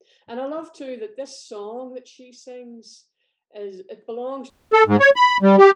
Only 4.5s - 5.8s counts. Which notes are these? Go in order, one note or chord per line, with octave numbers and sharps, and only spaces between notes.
A4
G#2
C#5
B5
G3
G4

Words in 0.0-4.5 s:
and I love too that this song that she sings is it belongs